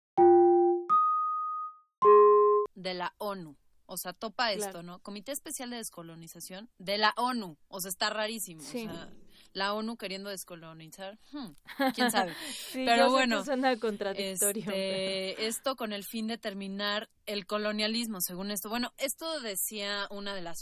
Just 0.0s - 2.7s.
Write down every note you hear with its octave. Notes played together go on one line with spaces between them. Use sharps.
F4 G5
D#6
G#4 C6